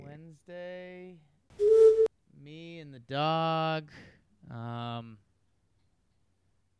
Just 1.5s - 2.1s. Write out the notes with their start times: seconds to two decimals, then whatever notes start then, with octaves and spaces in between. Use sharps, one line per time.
1.60 G#4
1.68 A4